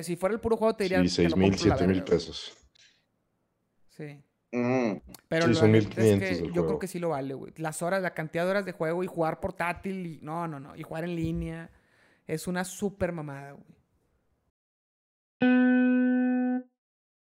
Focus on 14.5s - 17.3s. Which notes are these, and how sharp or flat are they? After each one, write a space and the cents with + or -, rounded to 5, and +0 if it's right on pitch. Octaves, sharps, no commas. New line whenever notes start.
B3 +30